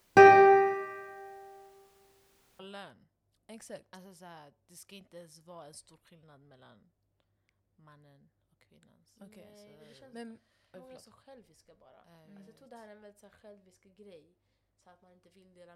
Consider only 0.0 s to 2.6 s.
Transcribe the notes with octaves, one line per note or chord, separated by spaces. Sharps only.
G4 D#5